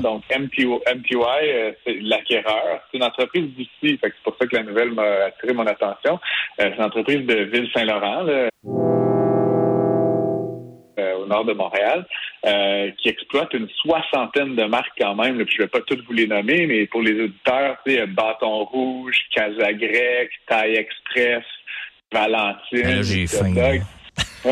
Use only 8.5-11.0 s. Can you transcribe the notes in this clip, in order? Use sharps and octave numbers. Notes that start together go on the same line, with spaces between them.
G#2 B2 E3 F3 G4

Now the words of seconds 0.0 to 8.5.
Donc, MTY, MTY euh, c'est l'acquéreur. C'est une entreprise d'ici. C'est pour ça que la nouvelle m'a attiré mon attention. Euh, c'est une entreprise de Ville-Saint-Laurent,